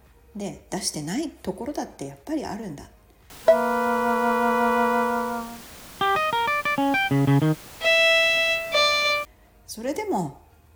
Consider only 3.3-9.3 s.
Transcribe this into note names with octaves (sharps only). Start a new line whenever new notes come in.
A#3 B4 E5
G4
D#5
A#4
D5
D5
C#4
G5
C#3
C#3
D#3
E5
D5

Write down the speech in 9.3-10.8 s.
それでも